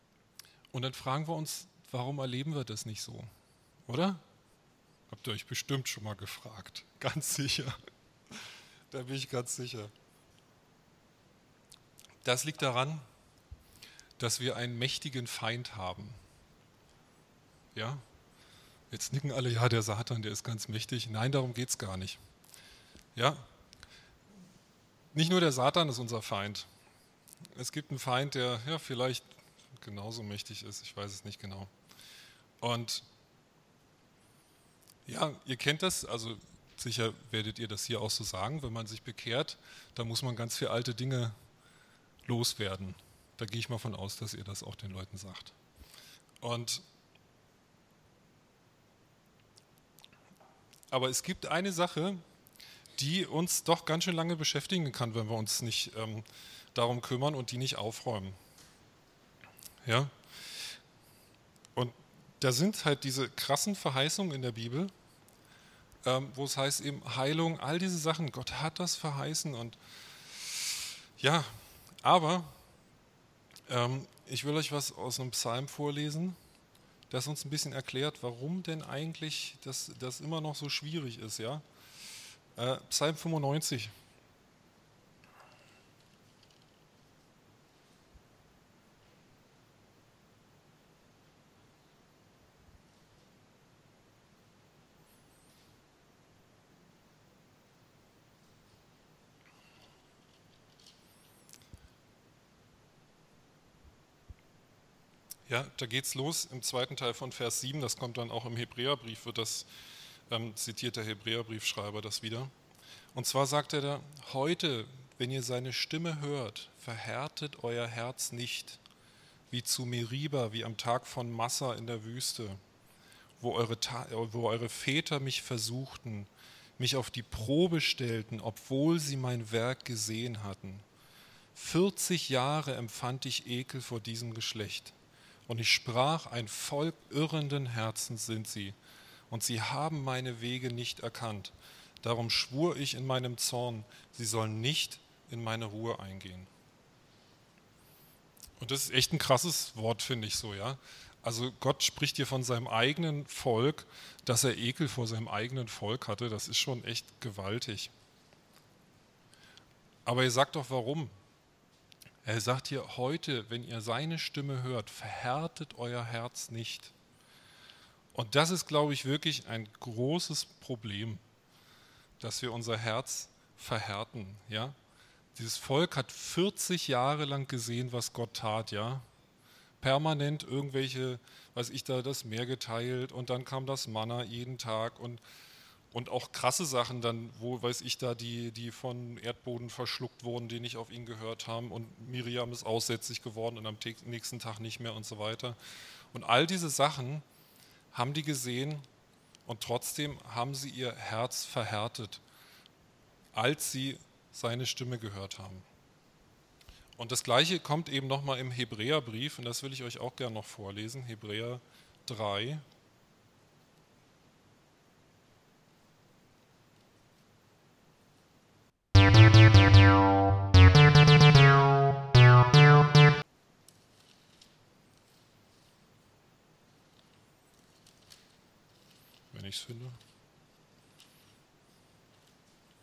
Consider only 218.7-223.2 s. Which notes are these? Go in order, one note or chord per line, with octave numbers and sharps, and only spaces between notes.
G2
A2
A2
G2
G2
F#2
D3
D3
D3
D3
C#3
B2
D3
D3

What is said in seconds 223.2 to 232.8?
Wenn ich es finde.